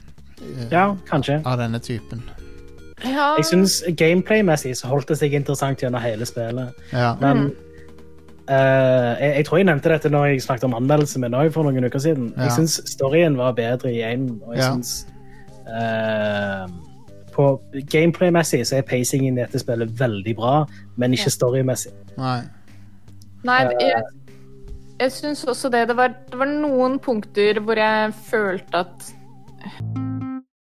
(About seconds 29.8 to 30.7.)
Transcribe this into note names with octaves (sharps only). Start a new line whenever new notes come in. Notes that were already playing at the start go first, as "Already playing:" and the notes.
Already playing: A1 A2
C4
C4